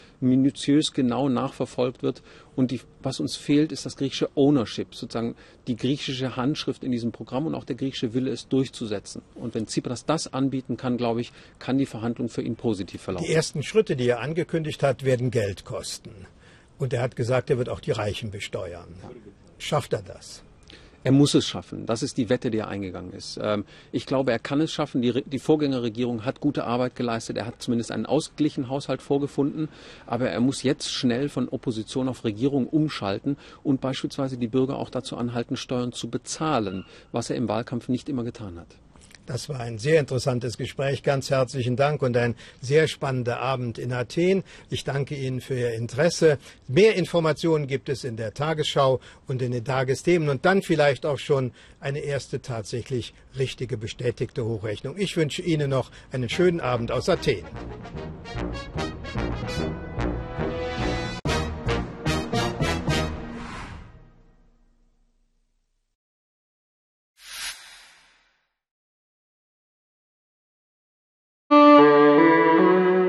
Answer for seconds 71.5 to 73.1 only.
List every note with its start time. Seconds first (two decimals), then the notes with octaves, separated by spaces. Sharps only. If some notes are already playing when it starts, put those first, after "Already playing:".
Already playing: D4
71.78 D3
72.18 E3
72.58 F#3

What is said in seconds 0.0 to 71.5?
minutiös genau nachverfolgt wird. Und die, was uns fehlt, ist das griechische Ownership, sozusagen die griechische Handschrift in diesem Programm und auch der griechische Wille, es durchzusetzen. Und wenn Tsipras das anbieten kann, glaube ich, kann die Verhandlung für ihn positiv verlaufen. Die ersten Schritte, die er angekündigt hat, werden Geld kosten. Und er hat gesagt, er wird auch die Reichen besteuern. Schafft er das? Er muss es schaffen. Das ist die Wette, die er eingegangen ist. Ähm, ich glaube, er kann es schaffen. Die, die, Vorgängerregierung hat gute Arbeit geleistet. Er hat zumindest einen ausgeglichenen Haushalt vorgefunden. Aber er muss jetzt schnell von Opposition auf Regierung umschalten und beispielsweise die Bürger auch dazu anhalten, Steuern zu bezahlen, was er im Wahlkampf nicht immer getan hat. Das war ein sehr interessantes Gespräch. Ganz herzlichen Dank und ein sehr spannender Abend in Athen. Ich danke Ihnen für Ihr Interesse. Mehr Informationen gibt es in der Tagesschau und in den Tagesthemen und dann vielleicht auch schon eine erste tatsächlich richtige bestätigte Hochrechnung. Ich wünsche Ihnen noch einen schönen Abend aus Athen.